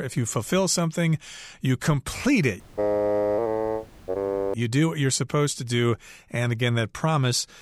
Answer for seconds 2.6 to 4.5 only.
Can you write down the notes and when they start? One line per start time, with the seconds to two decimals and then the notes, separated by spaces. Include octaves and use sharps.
2.78 G#2
3.39 A#2
3.46 A2
4.08 F#2
4.15 G2